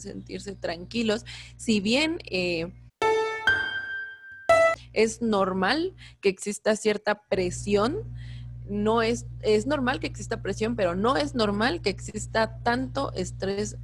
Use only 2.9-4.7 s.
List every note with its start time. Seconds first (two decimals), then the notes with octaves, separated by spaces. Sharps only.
3.02 A4
3.47 G6
4.49 E5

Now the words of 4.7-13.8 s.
es normal que exista cierta presión, no es, es normal que exista presión, pero no es normal que exista tanto estrés